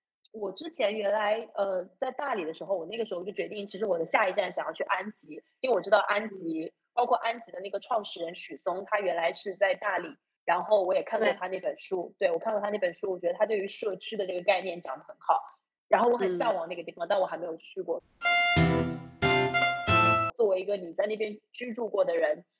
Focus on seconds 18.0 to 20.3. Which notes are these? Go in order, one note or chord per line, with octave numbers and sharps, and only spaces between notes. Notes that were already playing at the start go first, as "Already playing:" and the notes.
F5
E2 C3 E3 B3
C3 G3 D4 F4 F5
F5
A2 F3 A3 E5